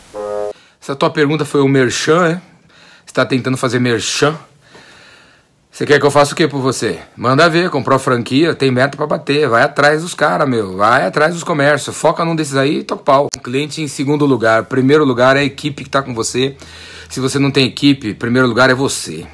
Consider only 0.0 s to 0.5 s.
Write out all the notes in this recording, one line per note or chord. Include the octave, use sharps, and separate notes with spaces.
G#2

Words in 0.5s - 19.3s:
essa tua pergunta foi o merchan, é? Você tá tentando fazer merchan? Você quer que eu faça o que por você? Manda ver, comprou franquia, tem meta para bater, vai atrás dos caras, meu, vai atrás dos comércios, foca num desses aí e toca o pau. Cliente em segundo lugar, primeiro lugar é a equipe que tá com você. Se você não tem equipe, primeiro lugar é você.